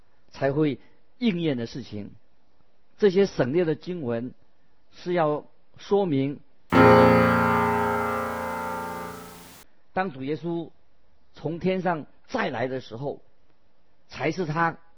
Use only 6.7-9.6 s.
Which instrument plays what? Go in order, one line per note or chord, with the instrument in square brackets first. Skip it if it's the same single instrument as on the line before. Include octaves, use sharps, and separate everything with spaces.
[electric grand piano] F2 A#2 C4 G#4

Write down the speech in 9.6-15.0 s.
当主耶稣从天上再来的时候，才是他